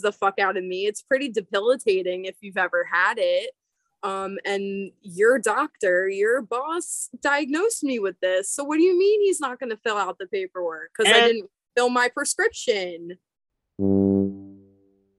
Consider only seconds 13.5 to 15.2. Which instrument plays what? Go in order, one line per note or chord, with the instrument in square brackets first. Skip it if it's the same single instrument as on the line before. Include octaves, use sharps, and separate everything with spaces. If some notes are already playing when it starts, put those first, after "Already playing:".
[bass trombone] G2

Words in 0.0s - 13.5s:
the fuck out of me. It's pretty debilitating if you've ever had it. Um, and your doctor, your boss diagnosed me with this. So what do you mean he's not going to fill out the paperwork? Because I didn't fill my prescription.